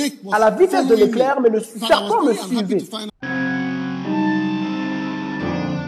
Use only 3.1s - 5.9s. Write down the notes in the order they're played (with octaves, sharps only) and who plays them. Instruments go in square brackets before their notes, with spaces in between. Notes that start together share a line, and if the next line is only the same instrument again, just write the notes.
[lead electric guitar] C#3 F#3 [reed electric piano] C4 G#6 [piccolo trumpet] F#5
[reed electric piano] G3 D#4 [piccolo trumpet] A5
[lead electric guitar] D2 C4
[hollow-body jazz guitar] F2 A#2 D3 [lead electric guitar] D4